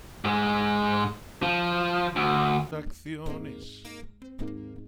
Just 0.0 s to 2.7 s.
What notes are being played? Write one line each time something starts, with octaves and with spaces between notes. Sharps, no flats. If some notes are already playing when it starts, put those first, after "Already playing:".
G#2 G#3
F3
D2